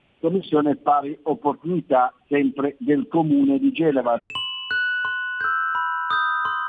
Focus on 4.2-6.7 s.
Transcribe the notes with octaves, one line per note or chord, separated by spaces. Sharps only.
E7
C6 F#7
F#6
C6
E6 G6
B5
D#6 G6
C6